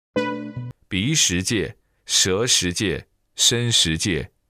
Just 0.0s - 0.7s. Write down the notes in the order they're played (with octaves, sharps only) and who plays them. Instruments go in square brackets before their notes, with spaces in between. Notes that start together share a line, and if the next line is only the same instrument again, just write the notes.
[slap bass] B2 A3 D4 [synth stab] B4
[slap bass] B2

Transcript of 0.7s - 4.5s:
鼻十界、舌十界、身十界、